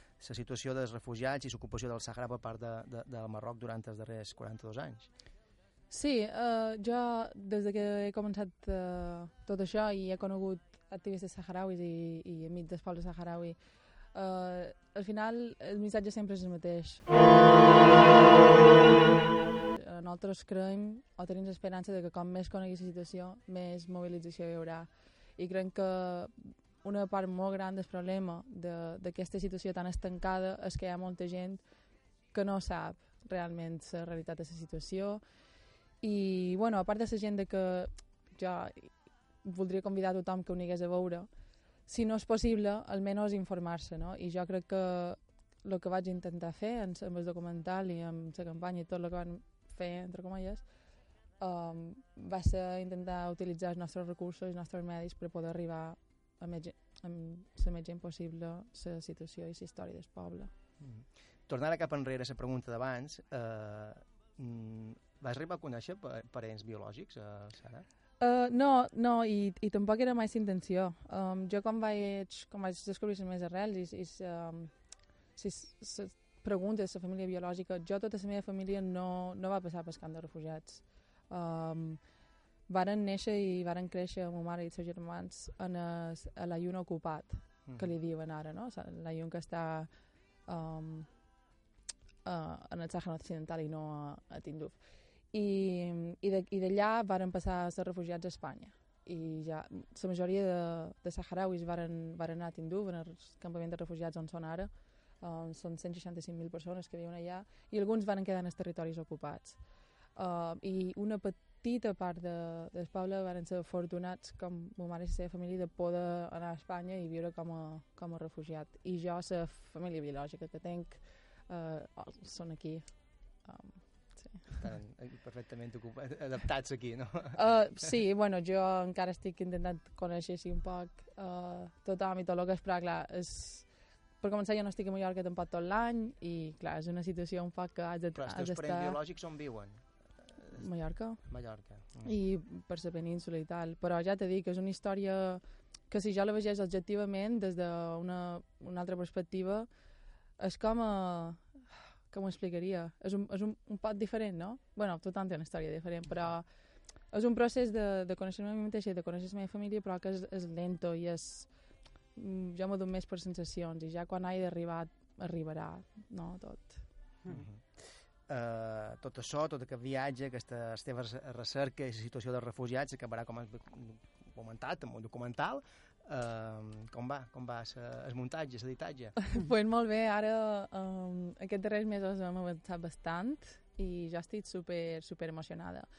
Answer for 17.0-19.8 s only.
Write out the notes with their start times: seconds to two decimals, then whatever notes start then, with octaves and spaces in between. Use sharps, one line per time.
17.11 D#3 E3 A3 F4 B4